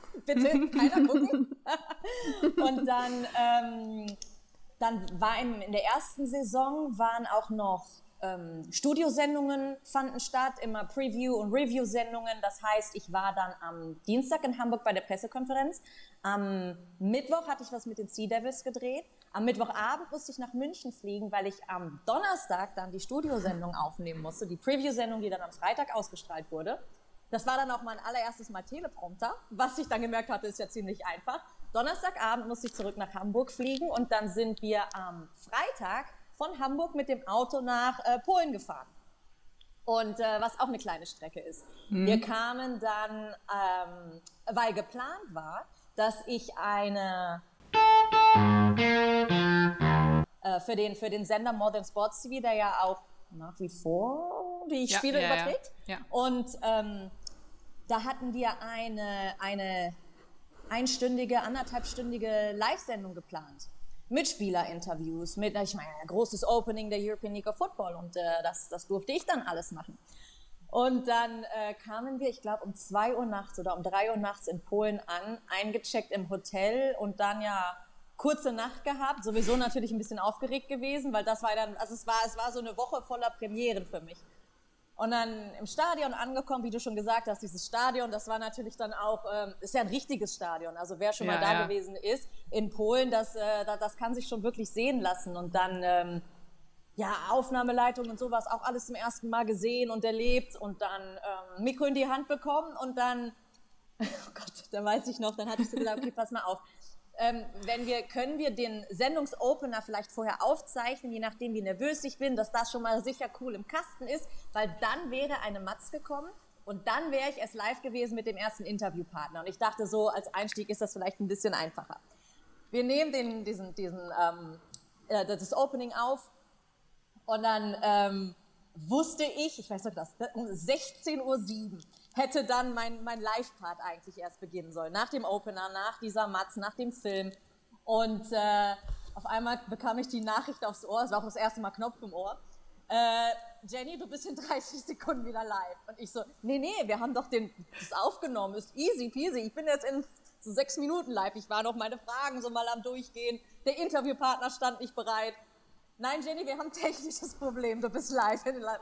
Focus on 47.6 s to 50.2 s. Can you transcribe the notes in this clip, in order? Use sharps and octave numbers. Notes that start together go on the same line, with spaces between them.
A4
A4
G#2
A#3
F3
D#2